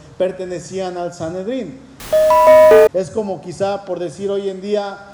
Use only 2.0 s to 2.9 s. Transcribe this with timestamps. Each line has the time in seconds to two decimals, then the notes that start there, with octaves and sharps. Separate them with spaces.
2.13 D#5
2.30 B5
2.47 D#5
2.71 A4